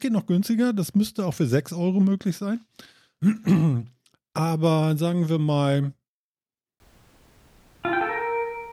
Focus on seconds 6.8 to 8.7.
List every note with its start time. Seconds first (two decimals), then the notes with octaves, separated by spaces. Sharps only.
7.85 F4
7.93 G5
8.01 A4
8.09 A#4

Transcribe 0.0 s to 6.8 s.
geht noch günstiger. Das müsste auch für 6 Euro möglich sein. Aber sagen wir mal,